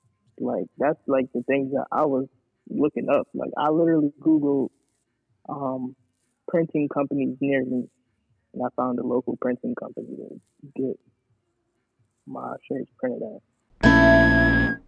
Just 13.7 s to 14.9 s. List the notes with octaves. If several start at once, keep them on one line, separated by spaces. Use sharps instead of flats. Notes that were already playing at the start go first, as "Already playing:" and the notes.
A#1 A3 A#3 C#4 E4 G#6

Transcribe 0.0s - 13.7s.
Like that's like the things that I was looking up. Like I literally Googled um, printing companies near me and I found a local printing company to get my shirts printed at.